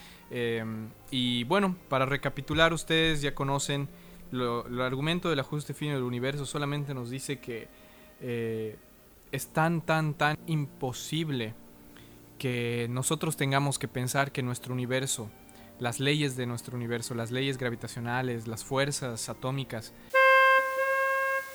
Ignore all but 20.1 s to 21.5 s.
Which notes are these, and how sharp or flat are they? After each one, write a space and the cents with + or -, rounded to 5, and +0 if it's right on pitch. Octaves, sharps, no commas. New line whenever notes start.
C5 +20
C5 +45